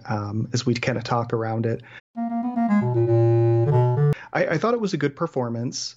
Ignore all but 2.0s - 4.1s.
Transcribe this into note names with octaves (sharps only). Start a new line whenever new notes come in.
A#3
A#3
B3
A#3
G#3
B2
A#2
A#2
D3
B2
D3